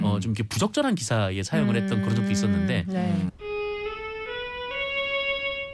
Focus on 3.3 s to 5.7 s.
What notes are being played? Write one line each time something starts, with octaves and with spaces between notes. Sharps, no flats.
G#4
A4
B4
C#5